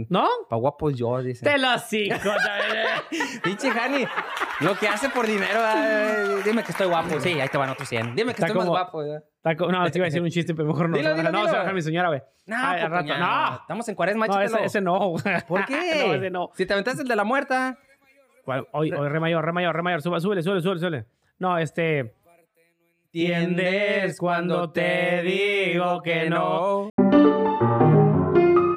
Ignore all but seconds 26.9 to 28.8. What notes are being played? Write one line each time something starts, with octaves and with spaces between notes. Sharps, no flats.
G3
D4
A4
A5
A#2
D#3
G#3
F#2
F4
D#6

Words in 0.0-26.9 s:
¿No? Pa' guapos yo, dice. Te lo cico, ¿sabes? Pinche Jani, lo que hace por dinero, eh, dime que estoy guapo. Sí, ahí te van otros 100. Dime que Está estoy más guapo. eh. Co- No, te iba a decir un chiste, pero mejor no. Dilo, dilo, no, dilo. se va a dejar mi señora, güey. No, Ay, pues, al rato. No. Estamos en cuaresma, No, ese, ese no. güey. ¿Por qué? no, ese no. Si te aventaste el de la muerta. Hoy, hoy, re mayor, re mayor, re mayor. Súbele, súbele, súbele, súbele. No, este. Tiendes cuando te digo que no.